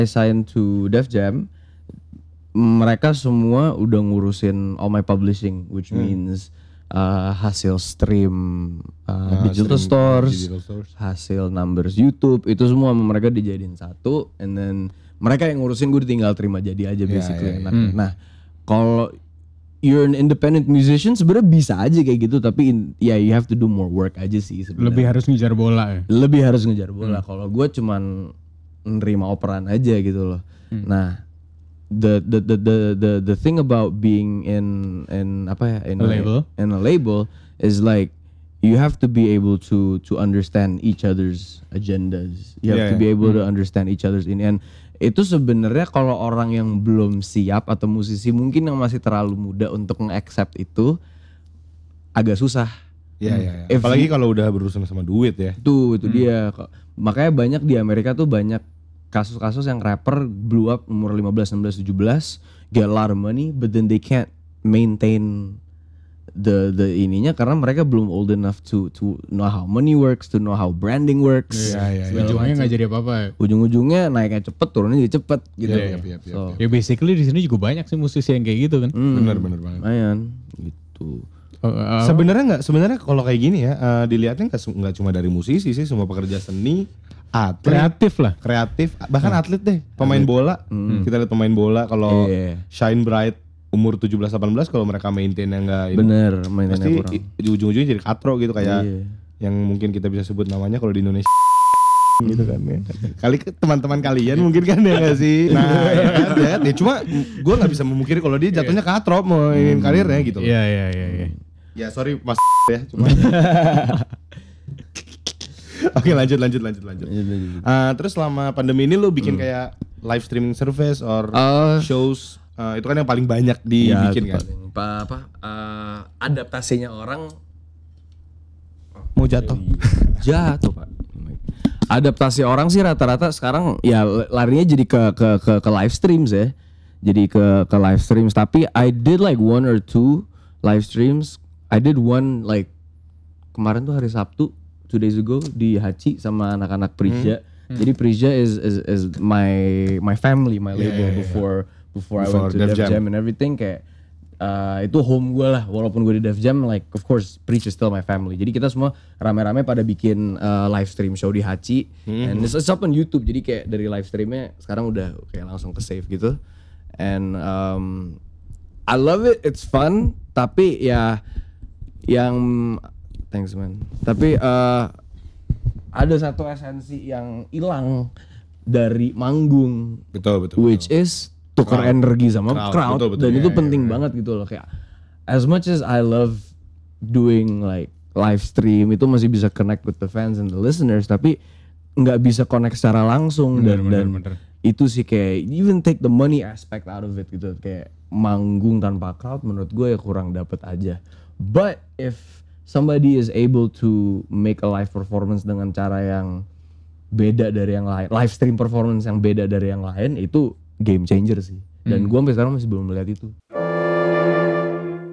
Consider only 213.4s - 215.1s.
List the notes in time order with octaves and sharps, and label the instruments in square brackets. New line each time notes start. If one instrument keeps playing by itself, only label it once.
[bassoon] F2 [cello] E3 F4 [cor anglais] D5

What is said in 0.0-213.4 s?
signed to Def Jam, mereka semua udah ngurusin all my publishing, which means uh, hasil stream uh, digital stream, stores, digital stores. hasil numbers YouTube, itu semua mereka dijadiin satu, and then mereka yang ngurusin gue tinggal terima jadi aja basically. enaknya. Nah, kalau you're an independent musician sebenarnya bisa aja kayak gitu, tapi in- ya you have to do more work aja sih sebenarnya Lebih harus ngejar bola ya. lebih harus ngejar bola. Kalau gue cuman nerima operan aja gitu loh. Nah, the, the the the the the thing about being in in apa ya in A label. in a label is like you have to be able to to understand each other's agendas. You have Yeah, to be able to understand each other's ini and itu sebenarnya kalau orang yang belum siap atau musisi mungkin yang masih terlalu muda untuk nge-accept itu agak susah. Iya iya. iya. If Apalagi kalau udah berurusan sama duit ya. Itu itu dia. Kok- Makanya banyak di Amerika tuh banyak kasus-kasus yang rapper blew up umur 15, 16, 17, get a lot of money, but then they can't maintain the the ininya karena mereka belum old enough to to know how money works, to know how branding works. Iya iya. iya. Ujungnya nggak jadi apa-apa ya. Ujung-ujungnya naiknya cepet, turunnya jadi cepet gitu. Iya, iya, iya, iya, So, Ya basically di sini juga banyak sih musisi yang kayak gitu kan. hmm, Bener bener banget. lumayan gitu. Oh, eh, Sebenarnya nggak sebenarnya kalau kayak gini ya eh, dilihatnya nggak nggak cuma dari musisi sih semua pekerja seni, atlet, kreatif lah. kreatif, bahkan atlet deh, pemain bola. Kita lihat pemain bola kalau Iya. shine bright umur 17 18 kalau mereka maintainnya nggak ini Bener, mainannya pasti kurang. di ujung-ujungnya jadi katro gitu kayak Iya. yang mungkin kita bisa sebut namanya kalau di Indonesia gitu kan ya. Kali teman-teman kalian mungkin kan ya gak sih? Nah, ya kan, ya kan? Ya cuma gue nggak bisa memungkiri kalau dia jatuhnya katro mau ingin karirnya gitu. Iya iya iya iya. Ya sorry Mas ya cuma. Oke lanjut lanjut lanjut lanjut. Ah, terus selama pandemi ini lu bikin kayak live streaming service or Eh, shows ah, itu kan yang paling banyak Ya, dibikin itu kan. paling- apa, apa eh, adaptasinya orang Mau jatuh. jatuh pak. Adaptasi orang sih rata-rata sekarang ya larinya jadi ke ke ke, ke live streams ya. Jadi ke ke live streams. Tapi I did like one or two live streams. I did one like kemarin tuh hari Sabtu two days ago di Haci sama anak-anak Prija. Jadi Prija is, is is my my family, my label before before, I Before went to Def Def Jam. Jam and everything kayak uh, itu home gue lah. Walaupun gue di Def Jam like of course Preach is still my family. Jadi kita semua rame-rame pada bikin uh, live stream show di Haci and it's, it's up on YouTube. Jadi kayak dari live streamnya sekarang udah kayak langsung ke save gitu. And um, I love it. It's fun. Tapi ya yang thanks man tapi uh, ada satu esensi yang hilang dari manggung Betul betul. which is tukar Crowd. energi sama Crowd, crowd, betul, betul. dan Iya, itu iya, penting banget gitu loh kayak as much as I love doing like live stream itu masih bisa connect with the fans and the listeners tapi nggak bisa connect secara langsung dan bener, dan bener. itu sih kayak even take the money aspect out of it gitu kayak manggung tanpa crowd menurut gue ya kurang dapet aja but if somebody is able to make a live performance dengan cara yang beda dari yang lain live stream performance yang beda dari yang lain itu game changer sih dan gue sampai sekarang masih belum melihat itu